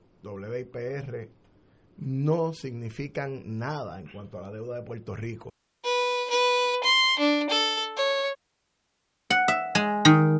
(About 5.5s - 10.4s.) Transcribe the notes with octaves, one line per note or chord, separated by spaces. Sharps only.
B4
B4
C6
D4
A4
C#5
F#5
E5
G#3
D#3